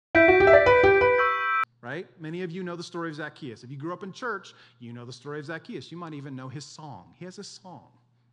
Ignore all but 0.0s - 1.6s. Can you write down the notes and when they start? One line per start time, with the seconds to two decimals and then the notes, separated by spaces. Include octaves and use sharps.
0.15 E4 G6 B6 D7
0.28 F#4
0.40 G4
0.47 E5
0.53 D5
0.66 B4
0.83 G4
1.01 B4
1.18 C#6 E6 G6